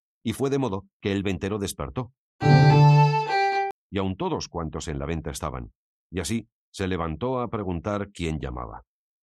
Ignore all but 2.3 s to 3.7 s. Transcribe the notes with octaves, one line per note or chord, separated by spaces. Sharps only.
D3 G4
C3
D3
D3 A4
G4